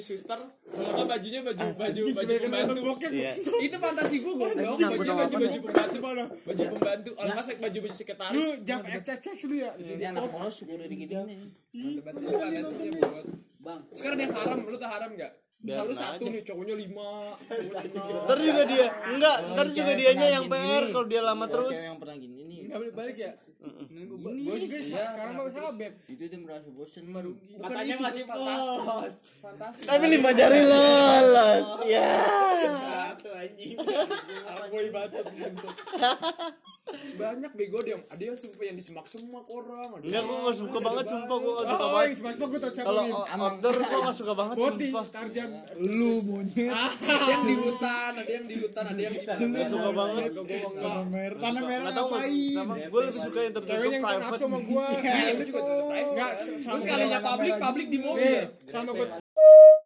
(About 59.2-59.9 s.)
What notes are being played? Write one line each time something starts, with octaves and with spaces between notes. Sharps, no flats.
D#5